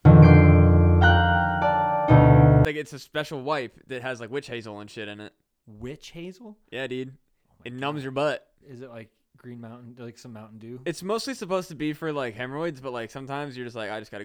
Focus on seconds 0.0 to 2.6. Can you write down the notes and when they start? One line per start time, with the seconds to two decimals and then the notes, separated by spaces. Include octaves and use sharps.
0.05 F2 B2 D3 D#3
0.22 D6 G6 C7 D7
1.01 F5 G5 A#5 F#6
1.62 D5 A5
2.08 D2 B2 D#4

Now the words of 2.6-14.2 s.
like it's a special wipe that has like witch hazel and shit in it Witch hazel? yeah dude Oh it numbs your butt Is it like Green Mountain, like some Mountain Dew? it's mostly supposed to be for like hemorrhoids but like sometimes you're just like I just gotta